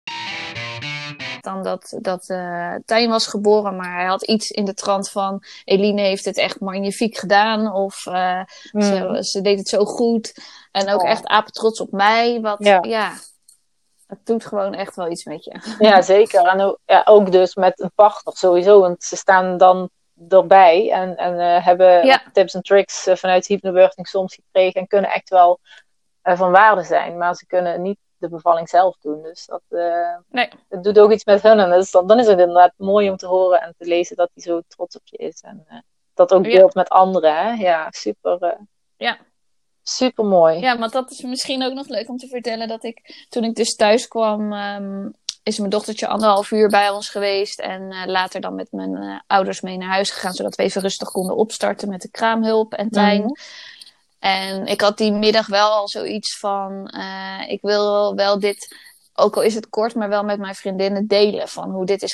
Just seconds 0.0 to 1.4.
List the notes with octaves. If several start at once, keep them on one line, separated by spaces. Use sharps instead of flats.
E4 A#5
E3 G3
A#2
D3
C3 B3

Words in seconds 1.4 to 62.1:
dan dat, dat eh Tijn was geboren. Maar hij had iets in de trant van Eline heeft het echt magnifiek gedaan. Of eh, Mm. ze, ze deed het zo goed. En ook echt apen trots op mij. Wat Ja. ja. het doet gewoon echt wel iets met je. Ja, zeker. En ook, ja, ook dus met een partner sowieso. Want ze staan dan erbij en, en eh, hebben Ja. tips en tricks eh, vanuit hypnobirthing soms gekregen. En kunnen echt wel eh, van waarde zijn. Maar ze kunnen niet de bevalling zelf doen. Dus dat nee. het doet ook iets met hun. En dan, dan is het inderdaad mooi om te horen en te lezen dat hij zo trots op je is. En dat ook deelt met anderen. Hè? Ja, super. Ja. Super mooi. Ja, maar dat is misschien ook nog leuk om te vertellen dat ik toen ik dus thuis kwam. Um, is mijn dochtertje anderhalf uur bij ons geweest. En uh, later dan met mijn uh, ouders mee naar huis gegaan. Zodat we even rustig konden opstarten met de kraamhulp en Tijn. Mm. En ik had die middag wel al zoiets van: uh, ik wil wel dit, ook al is het kort, maar wel met mijn vriendinnen delen van hoe dit is